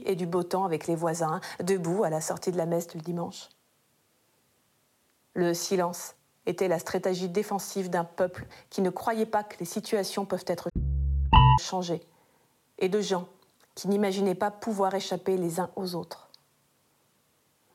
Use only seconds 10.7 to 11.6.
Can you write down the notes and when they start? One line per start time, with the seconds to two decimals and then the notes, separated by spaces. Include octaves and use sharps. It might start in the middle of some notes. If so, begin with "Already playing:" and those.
10.76 C#2
11.33 C2 A2 A5 B5